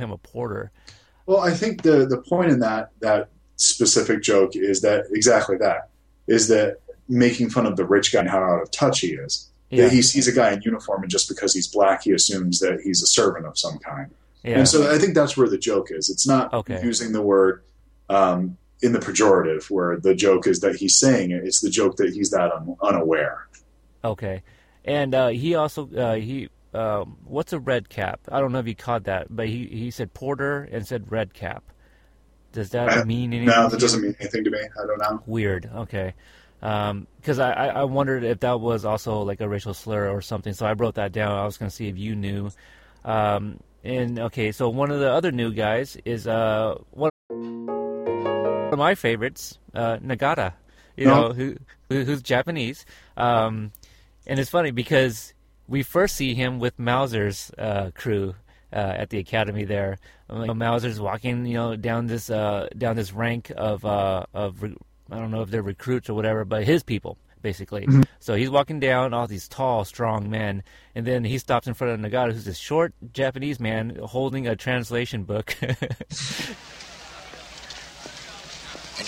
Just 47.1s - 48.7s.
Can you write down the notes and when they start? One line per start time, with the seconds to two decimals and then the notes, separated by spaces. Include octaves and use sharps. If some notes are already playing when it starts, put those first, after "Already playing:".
47.30 A#2 A#3 F4 A#4
47.68 G#4 C#5
48.06 G#2 G#3 F4 A#4
48.25 G#4 C#5
48.44 A#4 D#5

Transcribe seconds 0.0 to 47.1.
him a porter? Well, I think the the point in that that specific joke is that exactly that is that making fun of the rich guy and how out of touch he is. Yeah. That he sees a guy in uniform and just because he's black, he assumes that he's a servant of some kind. Yeah. And so I think that's where the joke is. It's not Okay. using the word um, in the pejorative, where the joke is that he's saying it. It's the joke that he's that un- unaware. Okay, and uh, he also uh, he um, what's a red cap? I don't know if you caught that, but he he said porter and said red cap. Does that I- mean anything? No, that doesn't mean anything to me. I don't know. Weird. Okay. Because I, I, I wondered if that was also like a racial slur or something. So I wrote that down. I was going to see if you knew. Um, and okay, so one of the other new guys is uh, one